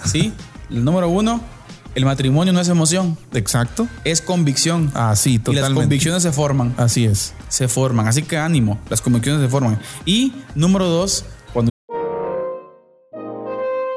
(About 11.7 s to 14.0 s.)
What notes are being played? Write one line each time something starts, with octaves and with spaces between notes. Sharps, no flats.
F2 D#3 F#3 A#3 D#4 A#4
C5
A#2 G#3 C4 D#4 D#5
C5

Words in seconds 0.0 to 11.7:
Sí. El número uno, el matrimonio no es emoción. Exacto. Es convicción. Así, ah, totalmente. Y las convicciones se forman. Así es. Se forman. Así que ánimo, las convicciones se forman. Y número dos, cuando